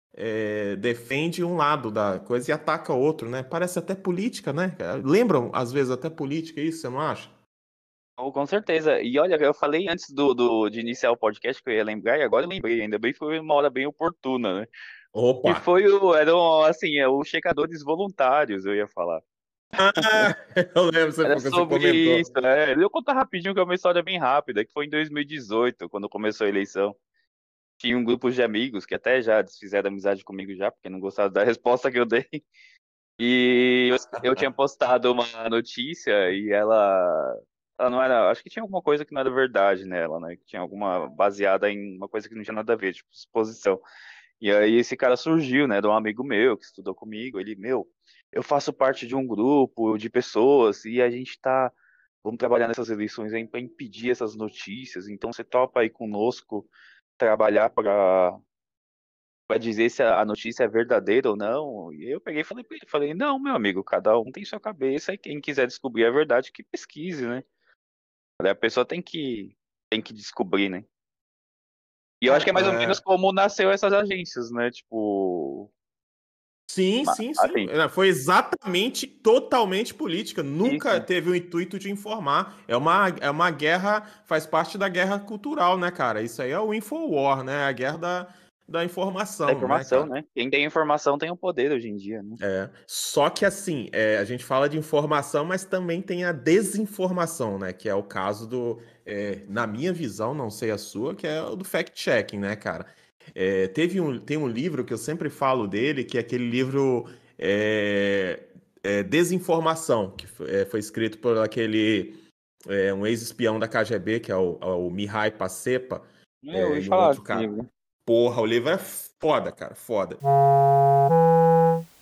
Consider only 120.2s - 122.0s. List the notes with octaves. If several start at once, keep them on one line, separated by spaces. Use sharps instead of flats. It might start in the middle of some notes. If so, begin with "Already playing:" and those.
C#3
E3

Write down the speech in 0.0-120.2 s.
é, defende um lado da coisa e ataca outro, né? Parece até política, né? Lembram, às vezes, até política, isso, você não acha? Oh, com certeza. E olha, eu falei antes do, do, de iniciar o podcast que eu ia lembrar, e agora eu lembrei, ainda bem que foi uma hora bem oportuna, né? Opa! Que foi o, eram, assim, é, os checadores voluntários, eu ia falar. Ah, eu lembro, você, Era sobre você comentou. isso, né? Eu vou contar rapidinho, que é uma história bem rápida, que foi em 2018, quando começou a eleição. Tinha um grupo de amigos que até já fizeram amizade comigo já, porque não gostaram da resposta que eu dei. E eu, eu tinha postado uma notícia e ela ela não era. Acho que tinha alguma coisa que não era verdade nela, né? Que tinha alguma. baseada em uma coisa que não tinha nada a ver, tipo, suposição. E aí esse cara surgiu, né? De um amigo meu que estudou comigo. Ele, meu, eu faço parte de um grupo de pessoas e a gente tá. Vamos trabalhar nessas eleições aí para impedir essas notícias. Então você topa aí conosco trabalhar para para dizer se a notícia é verdadeira ou não. E eu peguei e falei ele, falei, não, meu amigo, cada um tem sua cabeça e quem quiser descobrir a verdade que pesquise, né? A pessoa tem que, tem que descobrir, né? E eu acho que é mais ou é. menos como nasceu essas agências, né? Tipo. Sim, sim, sim. Assim, Foi exatamente, totalmente política. Nunca sim. teve o intuito de informar. É uma, é uma guerra, faz parte da guerra cultural, né, cara? Isso aí é o Infowar, né? A guerra da, da informação. Da informação, né, né, Quem tem informação tem o poder hoje em dia, né? É. Só que assim, é, a gente fala de informação, mas também tem a desinformação, né? Que é o caso do, é, na minha visão, não sei a sua, que é o do fact-checking, né, cara? É, teve um, tem um livro que eu sempre falo dele, que é aquele livro é, é, Desinformação, que foi, é, foi, escrito por aquele um ex-espião da KGB, que é o, o Mihai Pacepa. Eu ouvi falar outro cara. Livro. Porra, o livro é foda, cara, foda.